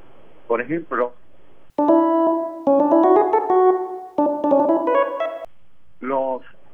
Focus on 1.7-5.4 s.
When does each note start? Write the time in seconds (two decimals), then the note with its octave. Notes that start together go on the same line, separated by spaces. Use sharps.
1.78 D4
1.88 E4
2.67 C#4
2.80 D4
2.92 E4
3.04 F#4
3.16 G#4
3.33 A4
3.50 F#4
4.18 D4
4.44 D4
4.51 C#4
4.60 D4
4.69 E4
4.87 B4
4.95 C#5
5.20 E5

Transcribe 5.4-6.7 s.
los